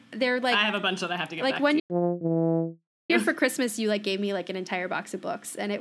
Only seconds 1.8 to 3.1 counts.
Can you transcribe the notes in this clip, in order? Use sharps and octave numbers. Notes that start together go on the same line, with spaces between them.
F3
E3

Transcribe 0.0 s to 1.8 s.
they're like I have a bunch that I have to get like back one to